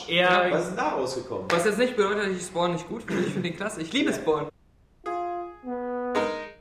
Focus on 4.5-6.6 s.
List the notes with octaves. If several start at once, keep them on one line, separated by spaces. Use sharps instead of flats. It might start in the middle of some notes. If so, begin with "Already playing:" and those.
F4 G#4
B3
G#3 D#4 A#4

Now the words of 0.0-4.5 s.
eher- Was ist denn da rausgekommen? Was jetzt nicht bedeutet, dass ich Spawn nicht gut finde. Ich finde den klasse. Ich liebe Spawn.